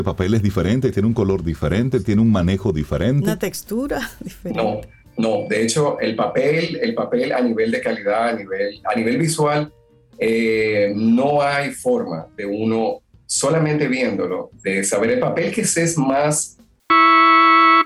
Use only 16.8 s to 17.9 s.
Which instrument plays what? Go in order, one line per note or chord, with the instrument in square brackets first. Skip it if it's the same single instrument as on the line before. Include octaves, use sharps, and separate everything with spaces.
[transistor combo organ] E4 C#6